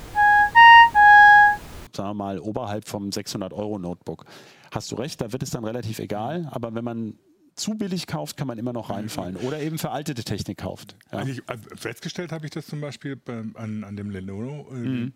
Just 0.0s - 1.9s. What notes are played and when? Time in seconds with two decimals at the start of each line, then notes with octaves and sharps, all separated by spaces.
0.17 G#5
0.56 A#5
0.97 G#5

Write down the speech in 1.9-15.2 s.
sagen wir mal oberhalb vom 600 Euro Notebook, hast du recht, da wird es dann relativ egal. Aber wenn man zu billig kauft, kann man immer noch reinfallen. Oder eben veraltete Technik kauft. Ja. Also ich, festgestellt habe ich das zum Beispiel beim, an, an dem Lenovo, äh, mhm.